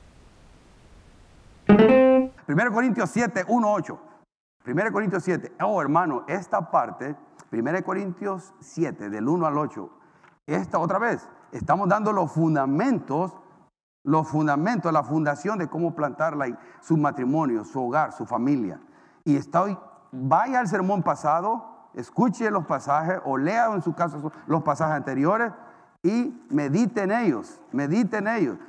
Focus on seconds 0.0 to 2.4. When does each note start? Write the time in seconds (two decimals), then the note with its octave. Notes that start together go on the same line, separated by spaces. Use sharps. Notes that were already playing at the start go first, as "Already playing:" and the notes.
1.69 G#3
1.79 A3
1.89 C4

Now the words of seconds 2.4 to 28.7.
Primero Corintios 7, 1, 8. Primero Corintios 7. Oh, hermano, esta parte 1 Corintios 7, del 1 al 8. Esta otra vez, estamos dando los fundamentos, los fundamentos, la fundación de cómo plantar su matrimonio, su hogar, su familia. Y estoy, vaya al sermón pasado, escuche los pasajes o lea en su caso los pasajes anteriores y medite en ellos, medite en ellos.